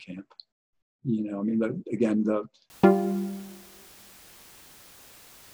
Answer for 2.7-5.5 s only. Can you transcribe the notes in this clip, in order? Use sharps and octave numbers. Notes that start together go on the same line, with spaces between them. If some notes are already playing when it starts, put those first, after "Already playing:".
G3 F4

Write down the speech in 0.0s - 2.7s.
camp. You know, I mean, the, again, the